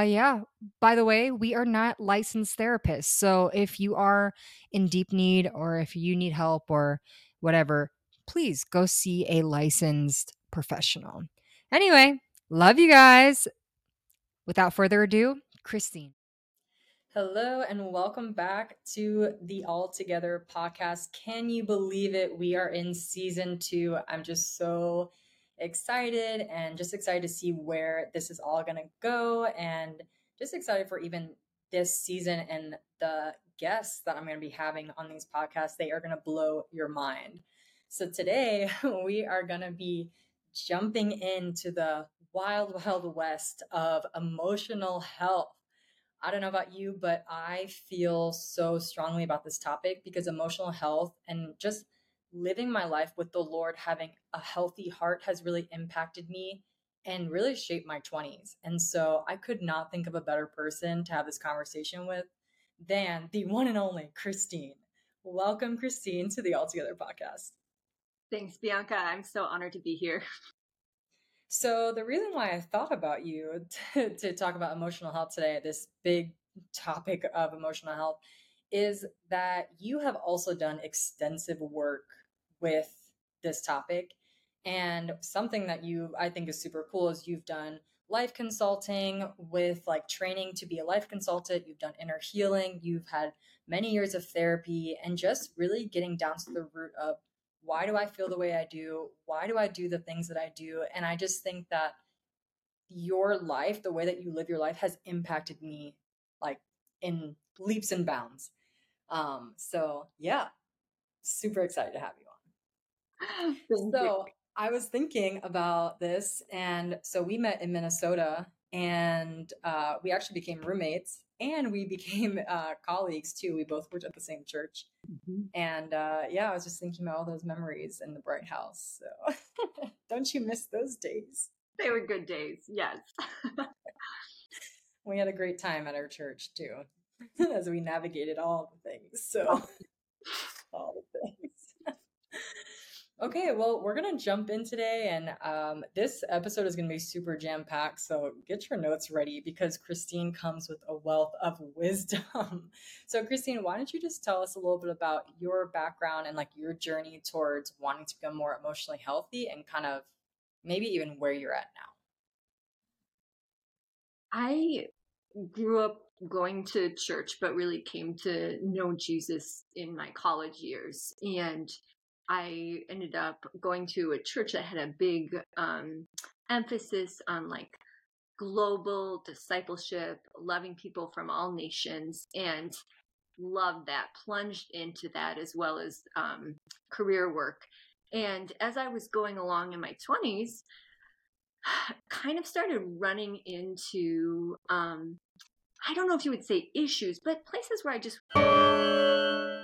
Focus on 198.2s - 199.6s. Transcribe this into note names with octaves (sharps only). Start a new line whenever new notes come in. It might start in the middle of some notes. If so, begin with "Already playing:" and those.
G#3 D4 G#4 C#5 E5 F#6 G6